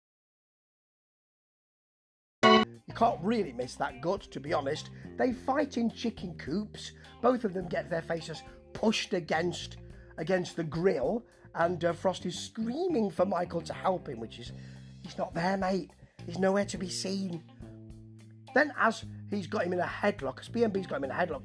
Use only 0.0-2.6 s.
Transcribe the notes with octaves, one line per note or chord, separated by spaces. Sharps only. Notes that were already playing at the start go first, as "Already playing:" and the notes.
A3 F#4 F#5 B5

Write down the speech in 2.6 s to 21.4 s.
You can't really miss that gut, to be honest. They fight in chicken coops. Both of them get their faces pushed against against the grill, and uh, Frost is screaming for Michael to help him, which is, he's not there, mate. He's nowhere to be seen. Then, as he's got him in a headlock, as BNB's got him in a headlock,